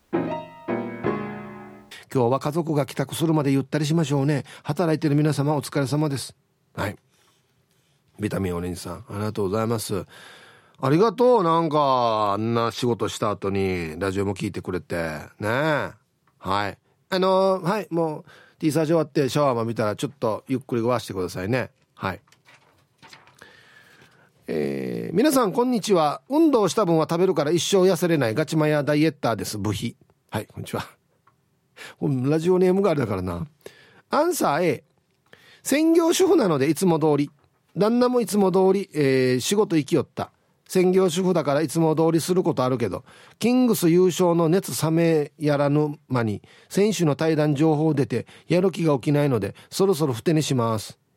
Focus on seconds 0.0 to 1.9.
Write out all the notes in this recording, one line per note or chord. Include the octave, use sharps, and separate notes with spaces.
F#2 A#2 E3 F#3 C4 D#4
D#5 E5 A#5
A#2 G3 B3 E4
D2 A#2 G#3 C#6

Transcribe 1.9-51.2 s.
今日は家族が帰宅するまでゆったりしましょうね。働いてる皆様お疲れ様です。はい。ビタミンオレンジさん、ありがとうございます。ありがとう、なんか、あんな仕事した後に、ラジオも聞いてくれて。ねえ。はい。あのー、はい、もう、T サージ終わってシャワーも見たら、ちょっとゆっくりごわしてくださいね。はい。えー、皆さん、こんにちは。運動した分は食べるから一生痩せれないガチマヤダイエッターです。部費。はい、こんにちは。ラジオネームがあれだからな。アンサー A。専業主婦なのでいつも通り。旦那もいつも通り、えー、仕事行きよった。専業主婦だからいつも通りすることあるけど、キングス優勝の熱冷めやらぬ間に、選手の対談情報出て、やる気が起きないので、そろそろふてにします。